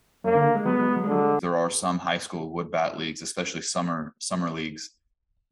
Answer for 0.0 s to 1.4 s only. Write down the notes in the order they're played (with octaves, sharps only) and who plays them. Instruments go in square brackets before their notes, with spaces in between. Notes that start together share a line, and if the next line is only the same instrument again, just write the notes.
[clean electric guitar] F#2 [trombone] A#3
[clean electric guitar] D3
G#3
[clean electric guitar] F#3 [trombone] B3
[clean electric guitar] G#3
F#3
G#3
F#3
G#3
[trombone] D3 [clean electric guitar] F#3
[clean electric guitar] G#3